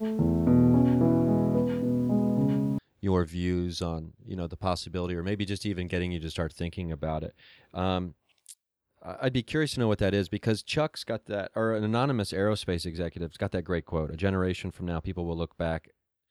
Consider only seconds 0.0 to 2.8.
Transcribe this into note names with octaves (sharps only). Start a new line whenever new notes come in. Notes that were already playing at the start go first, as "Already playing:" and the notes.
Already playing: A3
E2
B2
C#4
E3
G#3
B3
B2
G#3
C#3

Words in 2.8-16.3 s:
your views on you know the possibility or maybe just even getting you to start thinking about it um, I'd be curious to know what that is because Chuck's got that, or an anonymous aerospace executive's got that great quote. A generation from now, people will look back